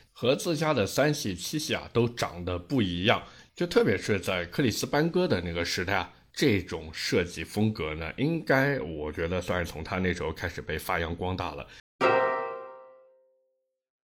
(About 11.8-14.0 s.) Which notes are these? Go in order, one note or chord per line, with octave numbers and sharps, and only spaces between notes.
G4 A#4 C5 E5 G5